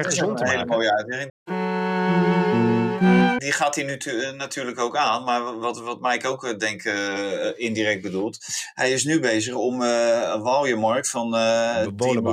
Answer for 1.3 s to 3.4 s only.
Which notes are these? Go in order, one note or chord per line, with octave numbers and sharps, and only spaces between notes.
F#3 A4
F3
A#2
F#3 B3 G5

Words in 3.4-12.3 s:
Die gaat hij nu eh, natuurlijk ook aan. Maar wat, wat Mike ook eh, denk eh, indirect bedoelt. Hij is nu bezig om eh een waljemarkt van eh 3 bolenbak.